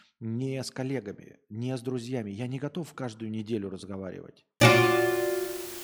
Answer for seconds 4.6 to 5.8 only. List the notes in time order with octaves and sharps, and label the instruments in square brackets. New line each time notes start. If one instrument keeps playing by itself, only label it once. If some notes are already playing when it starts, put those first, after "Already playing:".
[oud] F4 F#4 D5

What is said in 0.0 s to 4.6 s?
не с коллегами, не с друзьями. Я не готов каждую неделю разговаривать.